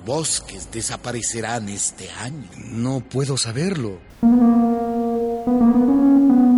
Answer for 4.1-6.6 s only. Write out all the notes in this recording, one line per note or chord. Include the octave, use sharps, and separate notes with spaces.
A#3
B3
A#3
B3
A#3
B3
C#4
B3